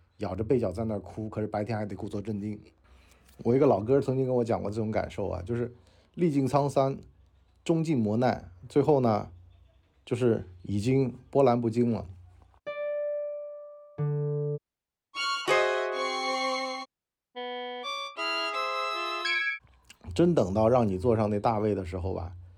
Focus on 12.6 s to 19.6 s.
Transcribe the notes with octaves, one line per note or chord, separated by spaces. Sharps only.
D5
D3
C#6 F6 F#6
F#4 G#4 C5 D#5 E5
C4 C#6 C7
B3
C#5 D6
E4 G#4 E5 F6
C5 E6
F4
G#6 C#7 D7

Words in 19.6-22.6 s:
真等到让你坐上那大位的时候吧，